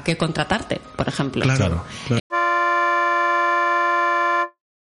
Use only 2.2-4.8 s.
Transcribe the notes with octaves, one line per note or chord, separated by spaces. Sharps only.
F4 D5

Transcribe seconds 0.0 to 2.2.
qué contratarte, por ejemplo. Mm. Claro, claro.